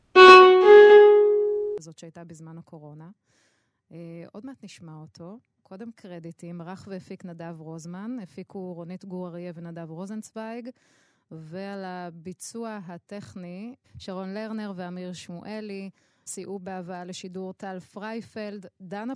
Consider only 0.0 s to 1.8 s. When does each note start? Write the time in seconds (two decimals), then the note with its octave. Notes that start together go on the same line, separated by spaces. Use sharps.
0.16 F#4
0.63 G#4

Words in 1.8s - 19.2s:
הזאת שהייתה בזמן הקורונה. אה, עוד מעט נשמע אותו. קודם קרדיטים, ערך והפיק נדב רוזמן, הפיקו רונית גור אריה ונדב רוזנצוויג, ועל הביצוע הטכני, שרון לרנר ואמיר שמואלי. סייעו בהבאה לשידור טל פרייפלד, דנה